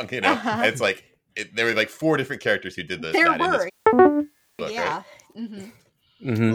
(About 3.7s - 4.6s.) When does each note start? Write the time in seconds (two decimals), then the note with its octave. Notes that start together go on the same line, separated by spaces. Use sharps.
3.86 A4
3.93 B3
3.99 F#4
4.05 D4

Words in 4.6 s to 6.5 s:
book, yeah, hmm Mhm.